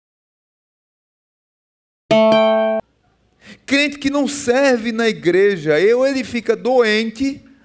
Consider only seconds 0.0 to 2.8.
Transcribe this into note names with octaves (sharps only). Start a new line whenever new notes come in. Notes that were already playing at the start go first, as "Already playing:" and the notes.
A3
G5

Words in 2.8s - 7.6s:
Crente que não serve na igreja, ou ele fica doente,